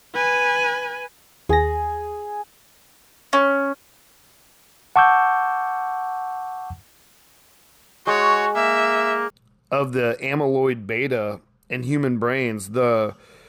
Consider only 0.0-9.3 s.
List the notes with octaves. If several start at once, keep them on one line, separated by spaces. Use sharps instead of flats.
B4 G#5
D#2 G#4 A#6
C#4
F#5 A5 C#6 D6 E6 G6
G#3 F#4 C#5
A#3 E5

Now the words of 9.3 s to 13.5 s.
of the amyloid beta in human brains, the